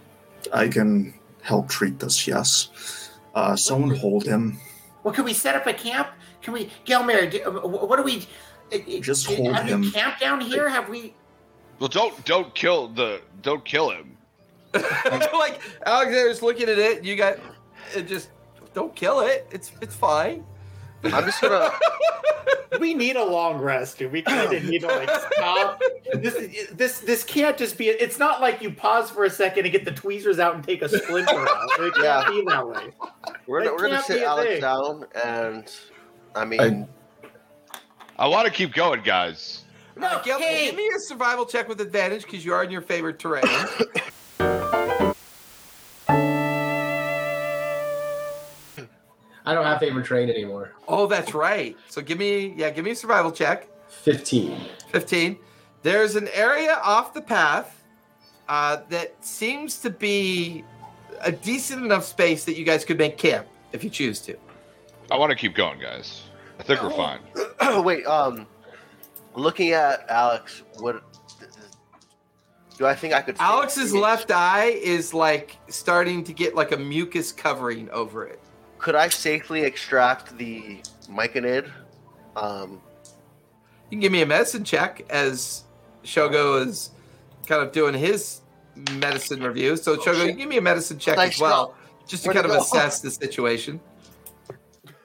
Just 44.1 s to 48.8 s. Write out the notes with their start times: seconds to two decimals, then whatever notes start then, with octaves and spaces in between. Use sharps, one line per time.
44.40 F1 D#3 F#4 A#4 D5 G6
44.59 D5 D6
44.72 F4 A4 D5 F5
44.86 A#4 B4 G5
44.99 F1 F#3 G3 D4 A4 B5
46.09 D3 C#4 A4 D5 E5 A5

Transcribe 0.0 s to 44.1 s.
I can help treat this, yes. Uh, someone hold him. well can we set up a camp can we Gelmir, do, uh, what do we uh, uh, Just do- hold have you him. camped down here have we Well, don't don't kill the don't kill him. like Alexander's looking at it. You got it just don't kill it. It's it's fine. I'm just gonna. we need a long rest, dude. We kind of need to like stop. This this this can't just be. It's not like you pause for a second and get the tweezers out and take a splinter out. It can't Yeah. be that way. We're gonna, That we're gonna sit Alex thing. down, and I mean, I want to keep going, guys. Uh, Gil, hey! Give me a survival check with advantage because you are in your favorite terrain.